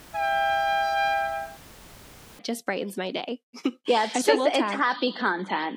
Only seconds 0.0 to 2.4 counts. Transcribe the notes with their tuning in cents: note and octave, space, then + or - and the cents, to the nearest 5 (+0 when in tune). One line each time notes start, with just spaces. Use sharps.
E5 +0 G5 +30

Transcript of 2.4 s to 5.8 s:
It just brightens my day. Yeah, it's just it's happy content.